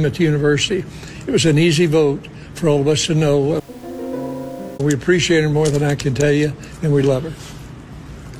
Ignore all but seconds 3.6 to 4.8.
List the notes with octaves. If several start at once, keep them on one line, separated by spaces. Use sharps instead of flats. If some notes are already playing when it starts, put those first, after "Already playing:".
Already playing: C#3
B3
C4 F4
C4 A#4
C#3 B4
C4
C#3
G3